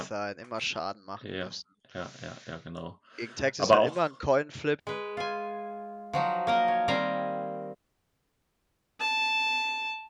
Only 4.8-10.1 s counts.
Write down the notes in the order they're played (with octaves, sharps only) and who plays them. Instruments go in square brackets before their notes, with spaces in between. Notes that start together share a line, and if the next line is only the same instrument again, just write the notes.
[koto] G#3 B4
F4 G#5
F3 F#3 D#4
A#3 A#4 D#5
C#5
D#3 G3 C4 F5 G#5 A#5
[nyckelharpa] A5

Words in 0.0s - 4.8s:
sein, immer Schaden machen Ja. müssen. Ja, ja, ja, genau. Gegen Text ist Aber halt immer ein Coin-Flip.